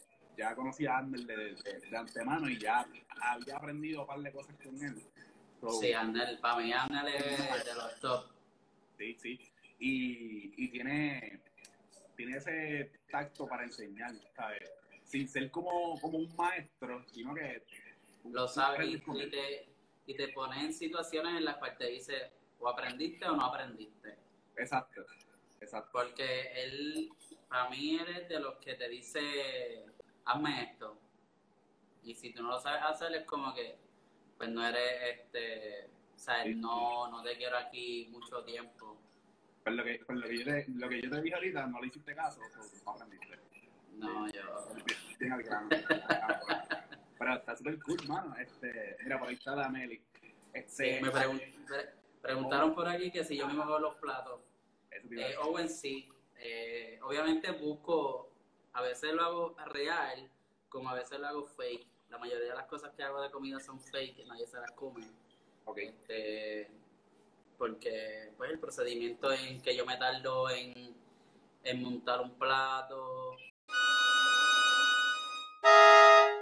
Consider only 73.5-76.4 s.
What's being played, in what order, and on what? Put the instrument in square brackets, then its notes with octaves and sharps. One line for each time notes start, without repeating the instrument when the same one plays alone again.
[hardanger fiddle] D#6 [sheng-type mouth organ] F#6
[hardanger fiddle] G#4 F5 [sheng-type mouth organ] E5 A#5 D#6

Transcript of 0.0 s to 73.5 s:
ya conocía a Arnel de, de- de antemano y ya había aprendido un par de cosas con él. So, Sí, Arnel, para mí Arnel es de los top. Sí, sí. Y, y tiene, tiene ese tacto para enseñar, ¿sabes? Sin ser como, como un maestro, sino que... Lo sabe y, y te, y te pone en situaciones en las cuales te dice o aprendiste o no aprendiste. Exacto, exacto. Porque él, para mí, eres de los que te dice, hazme esto. Y si tú no lo sabes hacer, es como que, pues no eres, este, o sea, no, no te quiero aquí mucho tiempo. Pues lo que, pues lo que, yo, te, lo que yo te dije ahorita, no le hiciste caso, so, no aprendiste. No, yo, Bien al grano. Pero está súper cool, mano. Este, mira, por ahí está la Meli. Este, me pregun- pre- preguntaron por aquí que si yo mismo hago los platos. Eh, decir. o en sí, eh, obviamente busco, a veces lo hago real, como a veces lo hago fake. La mayoría de las cosas que hago de comida son fake, nadie se las come. Ok, Este, porque pues el procedimiento en que yo me tardo en, en montar un plato,